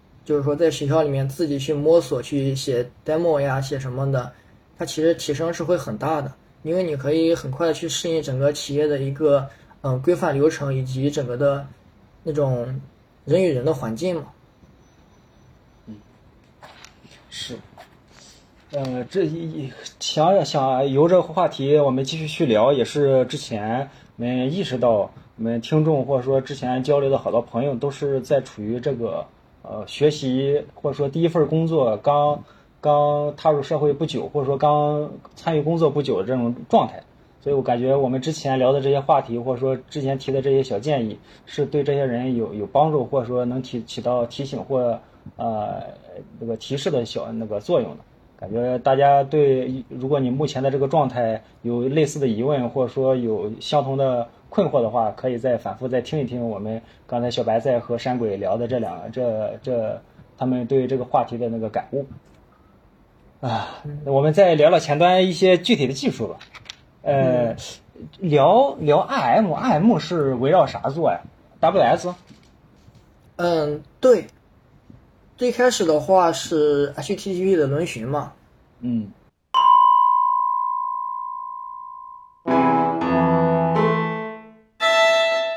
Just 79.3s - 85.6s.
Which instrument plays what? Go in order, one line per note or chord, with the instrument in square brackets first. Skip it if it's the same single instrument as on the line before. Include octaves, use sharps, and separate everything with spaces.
[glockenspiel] B5 C6
[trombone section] E2 E3 E4 [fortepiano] C3 G#5
[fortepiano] F2 [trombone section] E3
[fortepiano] A3 A4 C6
[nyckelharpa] E5 A5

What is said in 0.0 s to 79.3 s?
就是说在学校里面自己去摸索、去写 demo 呀、写什么的，它其实提升是会很大的，因为你可以很快的去适应整个企业的一个嗯规范流程以及整个的那种人与人的环境嘛。嗯是，呃，这想想由这个话题我们继续去聊，也是之前我们意识到，我们听众或者说之前交流的好多朋友都是在处于这个呃学习或者说第一份工作刚刚踏入社会不久，或者说刚参与工作不久的这种状态。所以我感觉我们之前聊的这些话题，或者说之前提的这些小建议，是对这些人有有帮助，或者说能提起到提醒或呃那个提示的小那个作用的。感觉大家对，如果你目前的这个状态有类似的疑问，或者说有相同的困惑的话，可以再反复再听一听我们刚才小白在和山鬼聊的这两个这这他们对这个话题的那个感悟。啊，我们再聊聊前端一些具体的技术吧。呃，聊聊 IM，IM 是围绕啥做呀？WS？嗯，对。最开始的话是 HTTP 的轮询嘛，嗯。